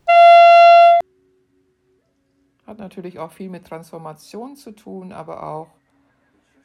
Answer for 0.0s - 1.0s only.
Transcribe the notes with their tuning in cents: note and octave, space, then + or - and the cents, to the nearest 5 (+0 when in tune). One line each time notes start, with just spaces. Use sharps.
F5 -30